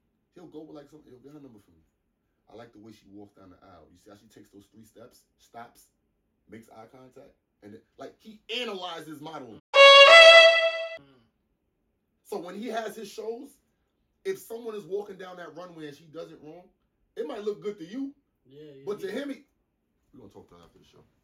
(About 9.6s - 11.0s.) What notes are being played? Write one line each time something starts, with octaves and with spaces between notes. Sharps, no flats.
C#5
E5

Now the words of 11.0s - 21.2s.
Mm. So when he has his shows, if someone is walking down that runway and she does it wrong, it might look good to you, Yeah, yeah. but to yeah. him, he, we're gonna talk to her after the show.